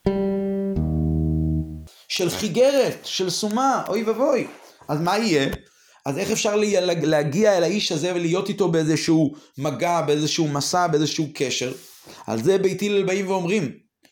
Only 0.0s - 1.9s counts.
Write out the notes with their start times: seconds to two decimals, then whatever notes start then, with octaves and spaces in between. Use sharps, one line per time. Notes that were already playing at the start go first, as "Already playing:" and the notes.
0.06 G3
0.76 D#2